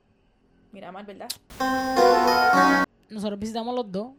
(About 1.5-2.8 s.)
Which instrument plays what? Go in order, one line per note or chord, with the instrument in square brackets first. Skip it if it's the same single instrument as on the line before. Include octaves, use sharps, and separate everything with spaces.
[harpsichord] C4
[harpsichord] B3 F4 [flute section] F#4 A#4 B4
[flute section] A4
[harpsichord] D#5 [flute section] F#5 F6
[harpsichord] F#3 D#4 [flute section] C#4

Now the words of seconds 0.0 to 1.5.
Miramar, ¿verdad?